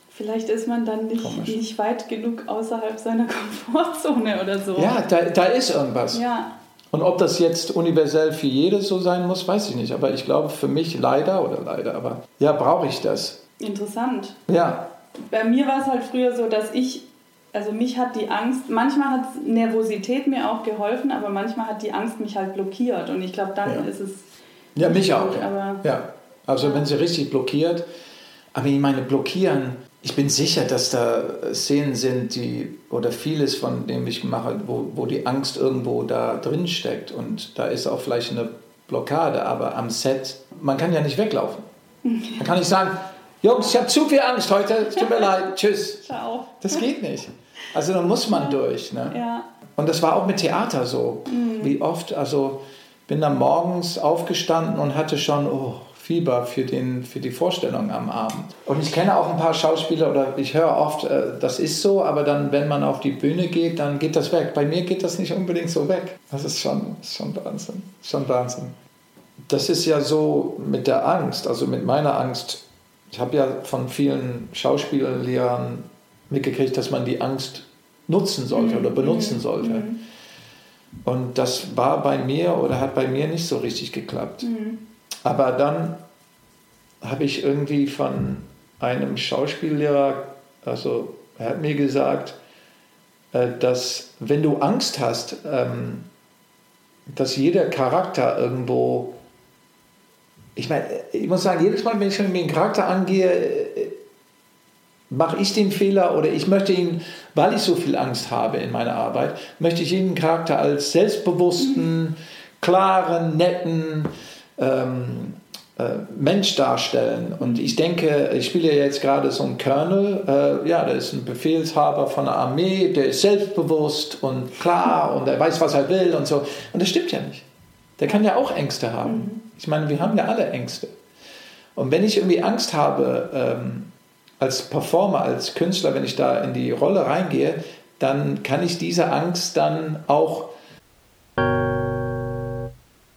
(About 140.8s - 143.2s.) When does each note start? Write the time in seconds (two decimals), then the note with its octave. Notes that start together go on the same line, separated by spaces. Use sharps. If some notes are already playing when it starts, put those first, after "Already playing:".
141.38 G1 B2 A#4 C#5 G5 G6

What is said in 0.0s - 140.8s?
Vielleicht ist man dann nicht, nicht weit genug außerhalb seiner Komfortzone oder so. Ja, da, da ist irgendwas. Ja. Und ob das jetzt universell für jedes so sein muss, weiß ich nicht. Aber ich glaube, für mich leider oder leider, aber ja, brauche ich das. Interessant. Ja. Bei mir war es halt früher so, dass ich also mich hat die Angst, manchmal hat Nervosität mir auch geholfen, aber manchmal hat die Angst mich halt blockiert und ich glaube, dann ja. ist es. Ja, mich auch. Ja. ja. Also wenn sie richtig blockiert, aber ich meine, blockieren, ich bin sicher, dass da Szenen sind, die, oder vieles von dem ich mache, wo, wo die Angst irgendwo da drin steckt und da ist auch vielleicht eine Blockade, aber am Set, man kann ja nicht weglaufen. Man kann nicht sagen, Jungs, ich habe zu viel Angst heute, es tut mir leid, tschüss. Ciao. Das geht nicht. Also da muss man durch. Ne? Ja. Und das war auch mit Theater so. Mhm. Wie oft, also bin dann morgens aufgestanden und hatte schon oh, Fieber für, den, für die Vorstellung am Abend. Und ich kenne auch ein paar Schauspieler oder ich höre oft, äh, das ist so, aber dann, wenn man auf die Bühne geht, dann geht das weg. Bei mir geht das nicht unbedingt so weg. Das ist schon, schon Wahnsinn. Schon Wahnsinn. Das ist ja so mit der Angst, also mit meiner Angst. Ich habe ja von vielen Schauspiellehrern mitgekriegt, dass man die Angst nutzen sollte mhm. oder benutzen mhm. sollte. Mhm. Und das war bei mir oder hat bei mir nicht so richtig geklappt. Mhm. Aber dann habe ich irgendwie von einem Schauspiellehrer, also er hat mir gesagt, äh, dass wenn du Angst hast, ähm, dass jeder Charakter irgendwo, ich meine, ich muss sagen, jedes Mal, wenn ich mit dem Charakter angehe, mache ich den Fehler oder ich möchte ihn, weil ich so viel Angst habe in meiner Arbeit, möchte ich jeden Charakter als selbstbewussten, klaren, netten ähm, äh, Mensch darstellen. Und ich denke, ich spiele ja jetzt gerade so einen Colonel, äh, ja, der ist ein Befehlshaber von der Armee, der ist selbstbewusst und klar und er weiß, was er will und so. Und das stimmt ja nicht. Der kann ja auch Ängste haben. Mhm. Ich meine, wir haben ja alle Ängste. Und wenn ich irgendwie Angst habe, ähm, als Performer, als Künstler, wenn ich da in die Rolle reingehe, dann kann ich diese Angst dann auch